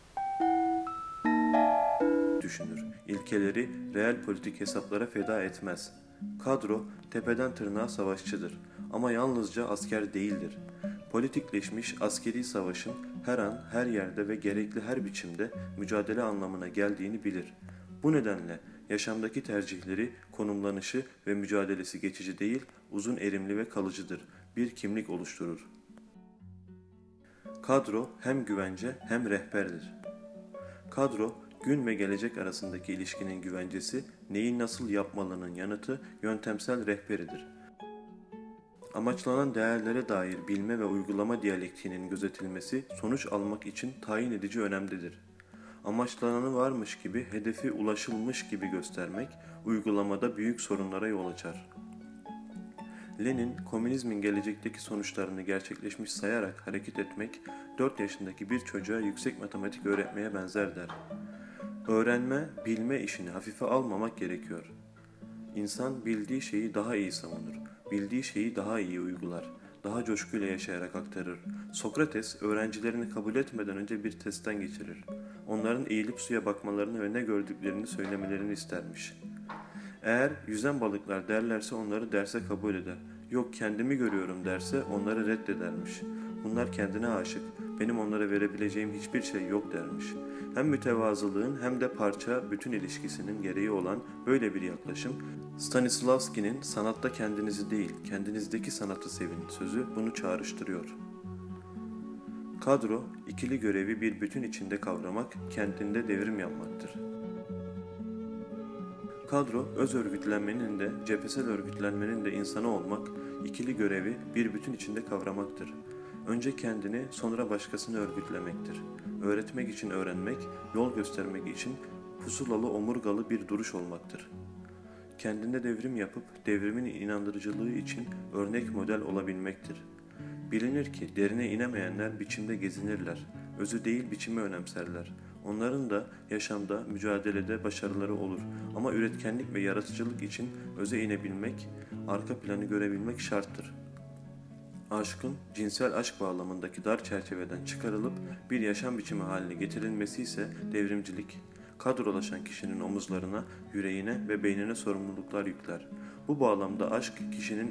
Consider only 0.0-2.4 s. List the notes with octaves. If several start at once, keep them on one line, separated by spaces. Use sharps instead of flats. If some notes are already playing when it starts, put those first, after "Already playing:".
G5
E4 F#5
E6
A#3 D#4 A5 A#6
D5 E5 F5 G#5 A5
D4 E4 B4